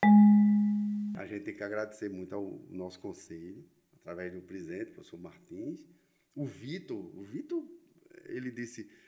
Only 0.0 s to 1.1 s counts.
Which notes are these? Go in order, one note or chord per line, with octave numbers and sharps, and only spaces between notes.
G#3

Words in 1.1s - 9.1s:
A gente tem que agradecer muito ao nosso conselho, através do presidente, o professor Martins. O Vitor, o Vitor, ele disse,